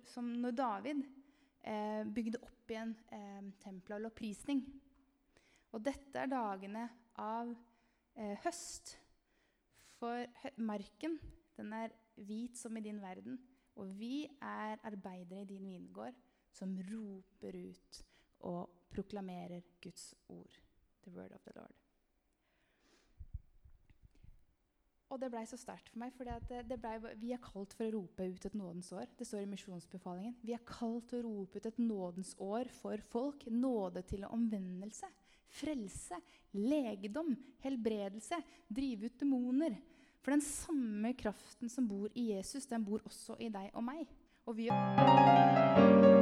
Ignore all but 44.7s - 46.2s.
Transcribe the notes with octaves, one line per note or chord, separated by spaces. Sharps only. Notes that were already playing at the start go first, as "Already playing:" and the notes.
Already playing: C3 G3 C4 G#5
C#3 G3 C4 G#5
A#5
G#5
F5
G5
E5
G2 G3 A#3 C#4 C#5
C#5